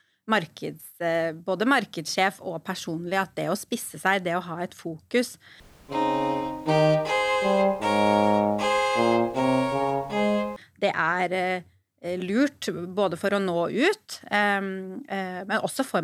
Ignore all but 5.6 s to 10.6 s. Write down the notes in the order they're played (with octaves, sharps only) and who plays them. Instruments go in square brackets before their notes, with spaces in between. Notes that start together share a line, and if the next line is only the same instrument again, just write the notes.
[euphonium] C#3 [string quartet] C4 D#4
[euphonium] D#3 [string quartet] D#4 G4
[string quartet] G#4 C5
[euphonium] G3
[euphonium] G#2 [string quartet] A#4 C#5
[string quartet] G#4 C5
[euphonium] A#2
[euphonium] C3 [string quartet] A#4 C#5
[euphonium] C#3
[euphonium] G#3 [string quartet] G#4 C5